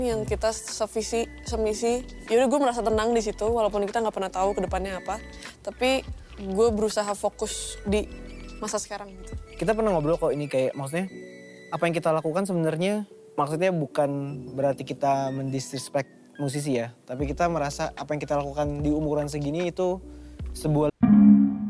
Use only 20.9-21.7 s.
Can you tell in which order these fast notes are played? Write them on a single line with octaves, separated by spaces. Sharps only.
A#3 G#3 C#4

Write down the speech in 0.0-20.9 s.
yang kita sevisi semisi yaudah gue merasa tenang di situ walaupun kita nggak pernah tahu ke depannya apa tapi gue berusaha fokus di masa sekarang gitu Kita pernah ngobrol kok ini kayak maksudnya apa yang kita lakukan sebenarnya maksudnya bukan berarti kita mendisrespect musisi ya, tapi kita merasa apa yang kita lakukan di umuran segini itu sebuah